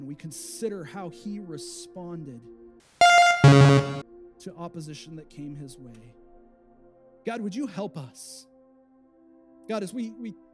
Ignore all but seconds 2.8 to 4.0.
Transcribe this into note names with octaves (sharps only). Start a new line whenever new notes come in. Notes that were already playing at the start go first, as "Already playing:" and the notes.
F5
C#3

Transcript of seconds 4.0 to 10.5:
to opposition that came his way, God, would you help us? God, as we, we